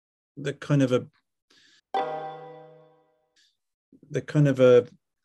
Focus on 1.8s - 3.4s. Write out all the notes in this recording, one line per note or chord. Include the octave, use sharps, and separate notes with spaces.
D#3 B4 G5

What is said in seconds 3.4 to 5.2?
the kind of a,